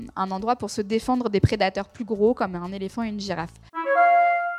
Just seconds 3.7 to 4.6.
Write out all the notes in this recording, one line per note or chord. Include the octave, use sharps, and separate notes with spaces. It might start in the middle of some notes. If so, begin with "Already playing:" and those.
E4
C#5
F5